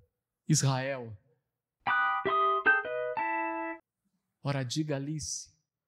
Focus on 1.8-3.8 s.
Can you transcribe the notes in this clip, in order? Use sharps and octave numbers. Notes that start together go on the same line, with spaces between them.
G5 B5 D6 D#6 F#6
G4 E5 C6 D#6
G#4 A4 G5 G6
B4 D#5
E4 A5